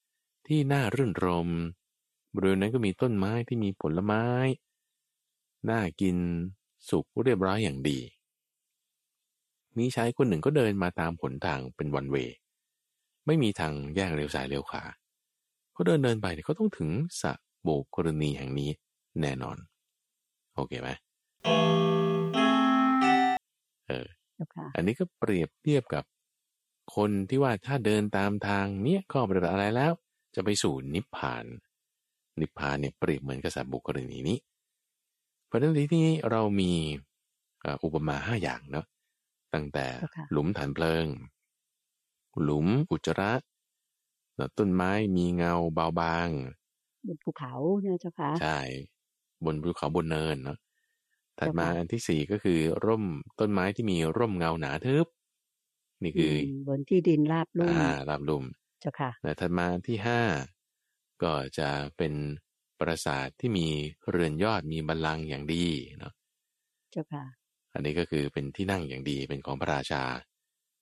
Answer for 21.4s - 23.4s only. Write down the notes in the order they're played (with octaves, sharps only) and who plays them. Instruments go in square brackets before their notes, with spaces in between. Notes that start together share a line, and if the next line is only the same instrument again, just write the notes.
[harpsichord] G2 E3 A3 [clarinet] G4
[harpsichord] A3 G#4 [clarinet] C4
[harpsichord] G4 F#5 A5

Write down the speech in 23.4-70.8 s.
เอออันนี้ก็เปรียบเทียบกับคนที่ว่าถ้าเดินตามทางเนี้ยข้อปฏิบัติอะไรแล้วจะไปสู่นิพพานนิพพานเนี่ยเปรียบเหมือนกับสัตว์บุคคลนี้นี้เพราะฉะนั้นที่นี้เรามีอุปมาห้าอย่างเนาะตั้งแต่หลุมฐานเพลิงหลุมอุจจาระต้นไม้มีเงาเบาบางบนภูเขาเนี่ยเจ้าค่ะใช่บนภูเขาบนเนินเนาะถัดมาอันที่สี่ก็คือ ร่มต้นไม้ที่มีร่มเงาหนาทึบนี่คือบนที่ดินราบลุ่มอ่าราบลุ่มเจ้าค่ะและถัดมาอันที่ห้าก็จะเป็นปราสาทที่มีเรือนยอดมีบัลลังก์อย่างดีเนาะเจ้าค่ะอันนี้ก็คือเป็นที่นั่งอย่างดีเป็นของพระราชา